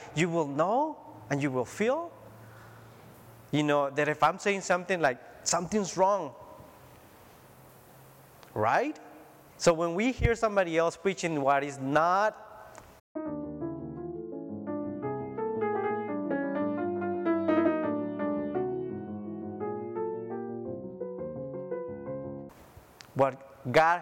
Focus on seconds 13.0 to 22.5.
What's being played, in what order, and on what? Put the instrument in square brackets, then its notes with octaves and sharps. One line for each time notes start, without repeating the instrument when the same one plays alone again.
[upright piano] D#4
D#2 D4
D#2
C#3 E4
D#2
E3 F4
A3
E3 C#4
G#2
F3 D4
C2
C3 G#4
C2
A#3 A4
A2
G#4
A#3 G4
G#4
A2
G3 D4
E3
C#4
G3
D4
A2
G2 F4
G2
F4
G2
E4
G2
A#3 D#4
E4
F#3 D#4
A2 D4
F#3
G#3 D4
D2
C3 F#4
E3
G#2
G#2
E3
G#2
A#2 G#4
A#2
F#3 A4
A#2
A#3 G4
A#2
C2 C5
F#3
F#3 B4
D#2 C5
C#3 C5
F#3 C5
F3 B4
C#2
C#3 C5
C#2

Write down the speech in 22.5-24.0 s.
what God